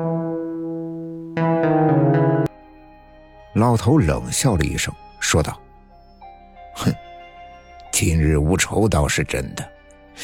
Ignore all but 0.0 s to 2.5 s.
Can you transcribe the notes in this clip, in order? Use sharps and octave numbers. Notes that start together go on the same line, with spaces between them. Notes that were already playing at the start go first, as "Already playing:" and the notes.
Already playing: E3
E3
D#3
C#3
E3